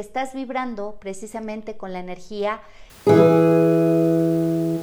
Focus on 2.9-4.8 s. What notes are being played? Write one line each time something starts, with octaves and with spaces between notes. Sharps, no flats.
E3 G#4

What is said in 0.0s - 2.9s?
estás vibrando precisamente con la energía